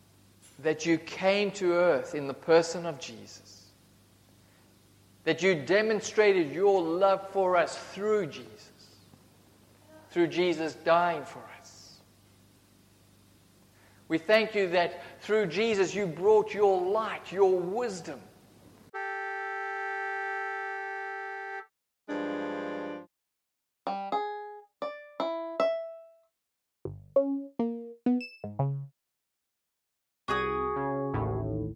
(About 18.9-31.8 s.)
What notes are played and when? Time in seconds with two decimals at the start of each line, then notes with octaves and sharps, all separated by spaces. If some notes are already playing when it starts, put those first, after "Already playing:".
18.94 G4 A4
22.09 G2 F3 G#3 D4
23.87 G3
24.12 G#4
24.82 D5
25.20 E4
25.60 E5
26.85 G1
27.16 C#4
27.59 A#3
28.06 B3
28.21 E7
28.44 G#2
28.59 C#3
30.28 C2 F#4 G#4 D#6
30.76 C#3
31.13 A1 D#2 A2